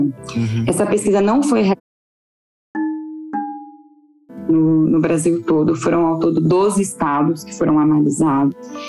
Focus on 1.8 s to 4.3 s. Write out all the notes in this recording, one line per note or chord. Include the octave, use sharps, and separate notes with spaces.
D#4
D4